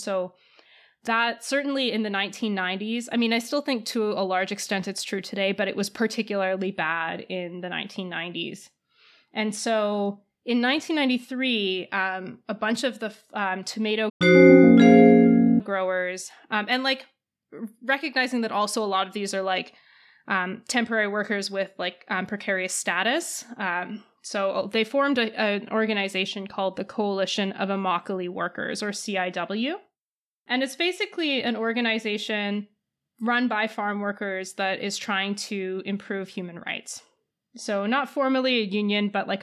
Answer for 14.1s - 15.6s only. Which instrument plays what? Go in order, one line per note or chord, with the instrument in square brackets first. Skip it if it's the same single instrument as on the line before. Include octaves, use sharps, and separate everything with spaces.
[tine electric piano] F3 [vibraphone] D#4 F#4 C5
[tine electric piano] C#4
C4
A#3
[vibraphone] F4 G#4 C5 F5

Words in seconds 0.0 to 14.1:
so that certainly in the 1990s, I mean, I still think to a large extent it's true today, but it was particularly bad in the 1990s. And so in 1993, um, a bunch of the um, tomato